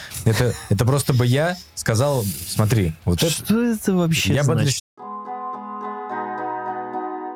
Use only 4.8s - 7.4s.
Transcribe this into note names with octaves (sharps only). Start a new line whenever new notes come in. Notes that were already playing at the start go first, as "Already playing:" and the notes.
G#3 B3 G#4
G#3 B3 G#4
G#3 B3 G#4
G#3 B3 G#4
B2 B3 D#4
B2 B3 D#4
B2 B3 D#4
B2 B3 D#4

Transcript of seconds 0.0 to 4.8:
Это, это просто бы я сказал, смотри, вот это... Что это вообще Я бы, для значит?